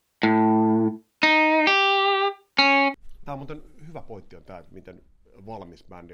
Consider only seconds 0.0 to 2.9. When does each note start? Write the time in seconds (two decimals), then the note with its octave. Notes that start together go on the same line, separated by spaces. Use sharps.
0.23 A2
1.23 D#4
1.67 G4
2.59 C#4